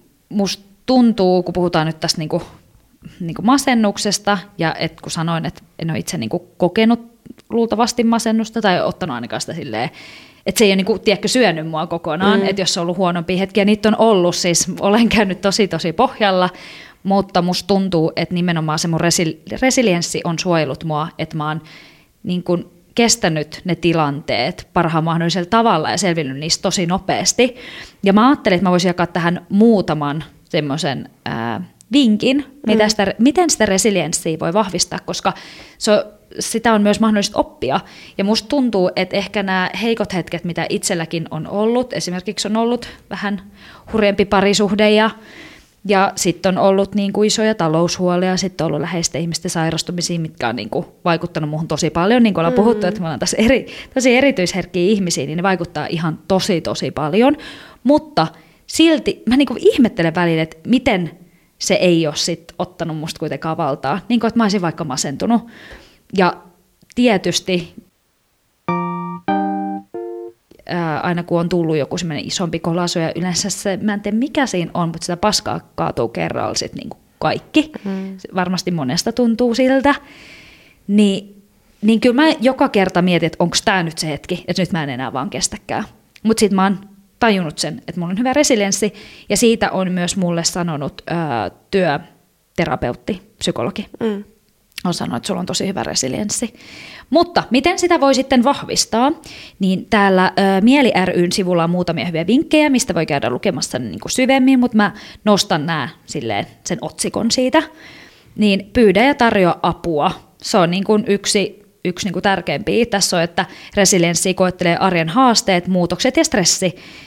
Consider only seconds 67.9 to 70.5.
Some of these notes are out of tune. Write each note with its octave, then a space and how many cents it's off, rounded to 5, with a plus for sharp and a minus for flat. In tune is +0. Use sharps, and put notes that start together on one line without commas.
F3 +0 A#5 +0 D6 +0
G3 +0 D#4 -35 G5 +0
F4 +0 A#4 -40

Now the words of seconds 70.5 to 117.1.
ää, aina kun on tullut joku semmoinen isompi kolasu, ja yleensä se, mä en tiedä mikä siinä on, mutta sitä paskaa kaatuu kerralla sit niin kuin kaikki. Mm. Varmasti monesta tuntuu siltä. Niin, niin kyllä mä joka kerta mietin, että onko tämä nyt se hetki, että nyt mä en enää vaan kestäkään. Mutta sitten mä oon tajunnut sen, että mulla on hyvä resilienssi, ja siitä on myös mulle sanonut ää, työterapeutti, psykologi. Mm on sanonut, että sulla on tosi hyvä resilienssi. Mutta miten sitä voi sitten vahvistaa, niin täällä Mieli ryn sivulla on muutamia hyviä vinkkejä, mistä voi käydä lukemassa niin kuin syvemmin, mutta mä nostan nämä silleen, sen otsikon siitä. Niin pyydä ja tarjoa apua. Se on niin kuin yksi, yksi niin kuin tärkeimpiä. Tässä on, että resilienssi koettelee arjen haasteet, muutokset ja stressi